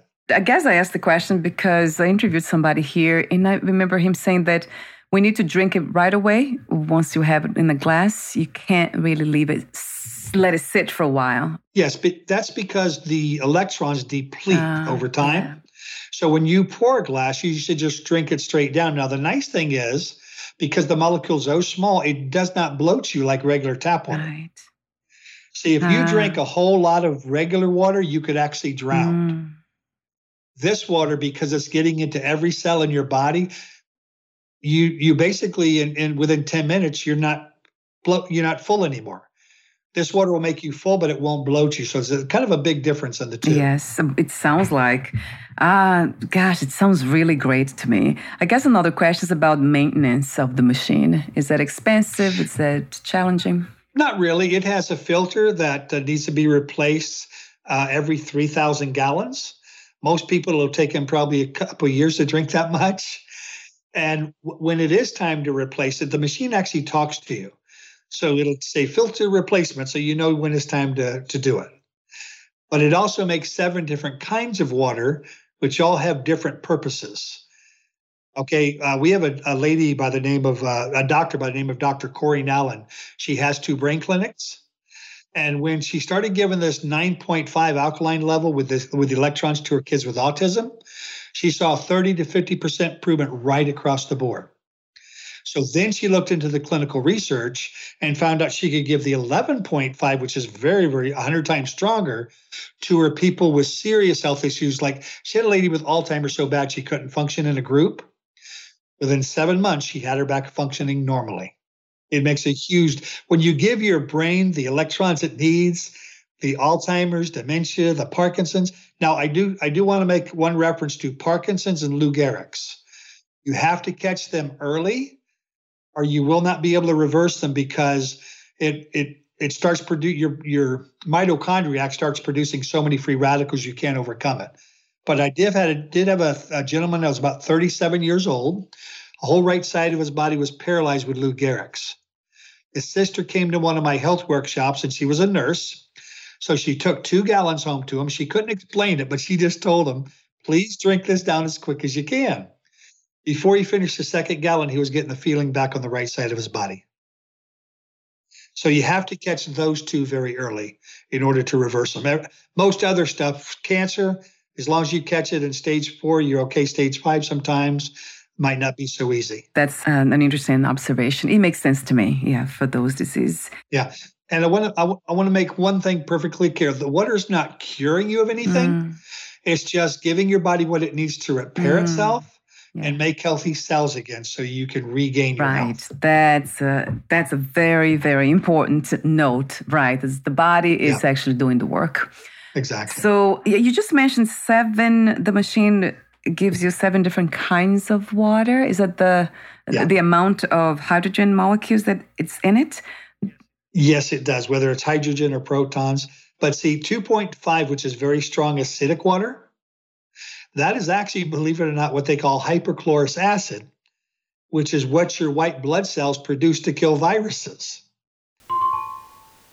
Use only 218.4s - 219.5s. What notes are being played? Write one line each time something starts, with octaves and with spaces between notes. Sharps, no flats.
C6
C#6
A5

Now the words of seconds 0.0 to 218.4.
I guess I asked the question because I interviewed somebody here, and I remember him saying that we need to drink it right away. Once you have it in a glass, you can't really leave it, let it sit for a while. Yes, but that's because the electrons deplete Ah, over time. yeah. So when you pour a glass, you should just drink it straight down. Now, the nice thing is, because the molecule's so small, it does not bloat you like regular tap water. Right. See, if you drink a whole lot of regular water, you could actually drown. Mm. This water, because it's getting into every cell in your body, you you basically in, in within 10 minutes, you're not blo- you're not full anymore. This water will make you full, but it won't bloat you. So it's a, kind of a big difference in the two. Yes, um, it sounds like. Ah, gosh, it sounds really great to me. I guess another question is about maintenance of the machine. Is that expensive? Is that challenging? Not really. It has a filter that uh, needs to be replaced uh, every 3,000 gallons. Most people it'll take them probably a couple of years to drink that much. And w- when it is time to replace it, the machine actually talks to you. So it'll say filter replacement, so you know when it's time to, to do it. But it also makes seven different kinds of water, which all have different purposes. Okay, uh, we have a, a lady by the name of uh, a doctor by the name of Dr. Corey Nallen. She has two brain clinics. And when she started giving this 9.5 alkaline level with this with electrons to her kids with autism, she saw 30 to 50% improvement right across the board. So then she looked into the clinical research and found out she could give the 11.5, which is very, very 100 times stronger, to her people with serious health issues. Like she had a lady with Alzheimer's so bad she couldn't function in a group. Within seven months, she had her back functioning normally. It makes a huge, when you give your brain the electrons it needs, the Alzheimer's, dementia, the Parkinson's. Now, I do, I do want to make one reference to Parkinson's and Lou Gehrig's. You have to catch them early or you will not be able to reverse them because it it it starts produce your your mitochondria starts producing so many free radicals you can't overcome it. But I did had a, did have a, a gentleman that was about 37 years old. The whole right side of his body was paralyzed with Lou Gehrig's. His sister came to one of my health workshops and she was a nurse. So she took two gallons home to him. She couldn't explain it, but she just told him, please drink this down as quick as you can. Before he finished the second gallon, he was getting the feeling back on the right side of his body. So you have to catch those two very early in order to reverse them. Most other stuff, cancer, as long as you catch it in stage four, you're okay. Stage five sometimes might not be so easy. That's um, an interesting observation. It makes sense to me, yeah, for those diseases. Yeah. And I want to I, w- I want to make one thing perfectly clear. The water is not curing you of anything. Mm, It's just giving your body what it needs to repair Mm. itself yeah. and make healthy cells again so you can regain your Right. That's a, that's a very, very important note, right? Is the body is Yeah. actually doing the work. Exactly. So you just mentioned seven, the machine gives you seven different kinds of water. Is that the Yeah. the amount of hydrogen molecules that it's in it? Yes, it does, whether it's hydrogen or protons. But see, 2.5, which is very strong acidic water, that is actually, believe it or not, what they call hypochlorous acid, which is what your white blood cells produce to kill viruses.